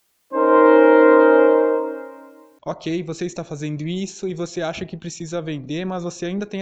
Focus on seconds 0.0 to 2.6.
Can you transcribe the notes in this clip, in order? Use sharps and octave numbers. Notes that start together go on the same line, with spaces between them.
C#4 D#4 A#4 C5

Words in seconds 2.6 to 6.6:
Ok, você está fazendo isso e você acha que precisa vender, mas você ainda tem